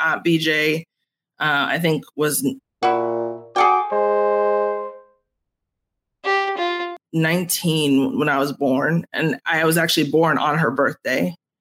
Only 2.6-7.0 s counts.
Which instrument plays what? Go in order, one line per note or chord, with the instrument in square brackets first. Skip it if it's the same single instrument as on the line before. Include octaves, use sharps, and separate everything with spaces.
[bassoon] A#2 [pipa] E4 F#4
[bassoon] F#4 [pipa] G#4 A4 G5 [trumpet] D6
[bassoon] G#3 [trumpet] C5
[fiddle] G4
F4